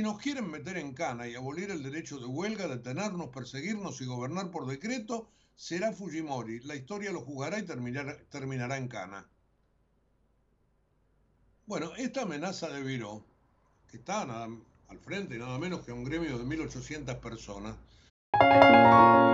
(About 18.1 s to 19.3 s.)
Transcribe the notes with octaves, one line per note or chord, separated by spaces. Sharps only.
G#5
C#4 F5
C#4 G#5
F5
A#2 G#5
C#4 A#5
C#6
F4 A#5
C#4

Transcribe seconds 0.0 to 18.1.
nos quieren meter en cana y abolir el derecho de huelga, detenernos, perseguirnos y gobernar por decreto, será Fujimori. La historia lo jugará y terminará en cana. Bueno, esta amenaza de Viró, que está al frente nada menos que un gremio de 1.800 personas,